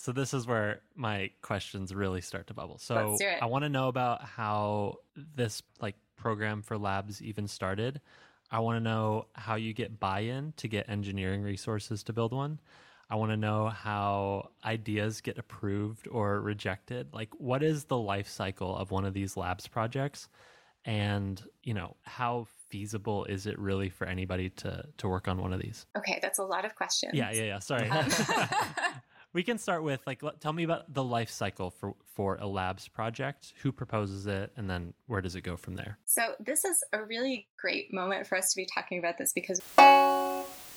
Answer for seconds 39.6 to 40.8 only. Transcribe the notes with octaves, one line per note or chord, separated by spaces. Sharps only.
C#4 F#4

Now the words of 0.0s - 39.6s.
So this is where my questions really start to bubble. So I want to know about how this like program for labs even started. I want to know how you get buy in to get engineering resources to build one. I want to know how ideas get approved or rejected. Like, what is the life cycle of one of these labs projects? And, you know, how feasible is it really for anybody to to work on one of these? Okay, that's a lot of questions. Yeah, yeah, yeah. Sorry. Um, we can start with like tell me about the life cycle for for a labs project. Who proposes it and then where does it go from there? So this is a really great moment for us to be talking about this because